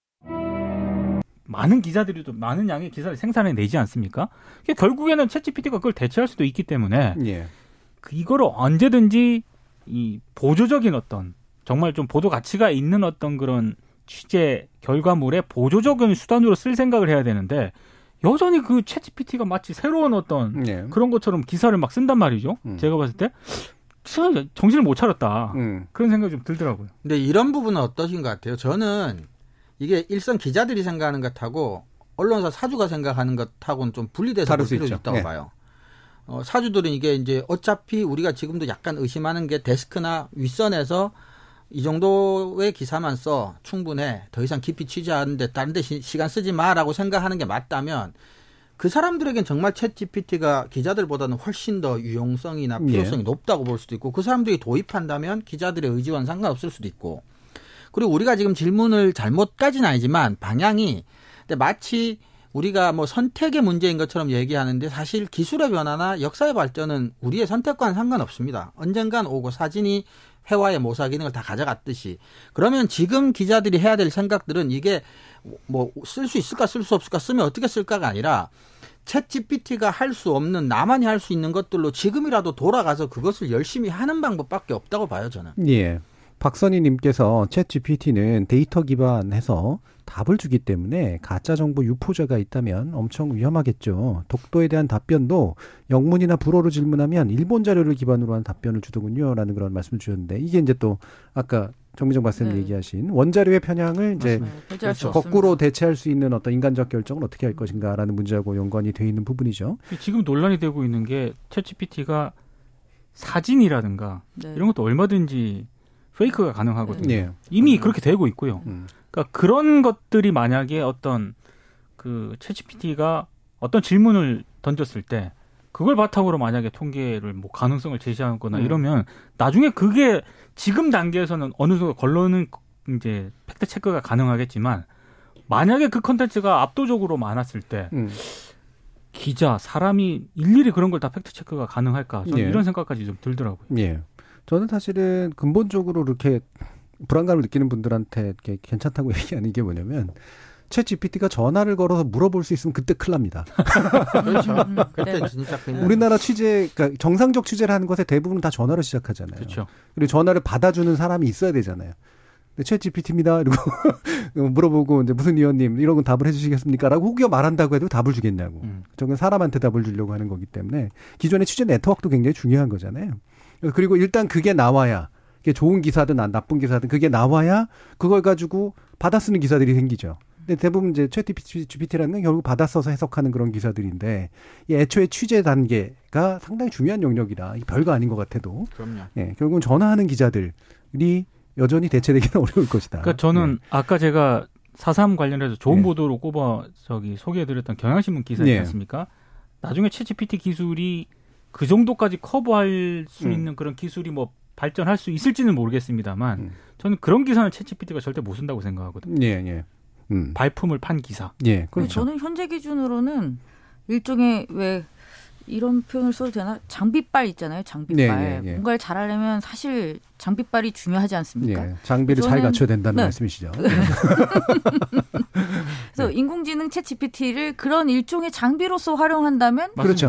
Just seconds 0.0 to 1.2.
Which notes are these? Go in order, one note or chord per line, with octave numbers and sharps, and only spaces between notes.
E2 B2 G3 E4
D#4